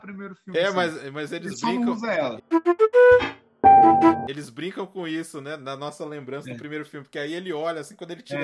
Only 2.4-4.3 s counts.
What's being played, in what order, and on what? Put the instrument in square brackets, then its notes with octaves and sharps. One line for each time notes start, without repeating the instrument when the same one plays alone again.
[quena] E4
F4
A4
B4
[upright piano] G5
[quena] E4
E4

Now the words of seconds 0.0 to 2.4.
primeiro filme. É, assim. mas, mas ele eles brincam.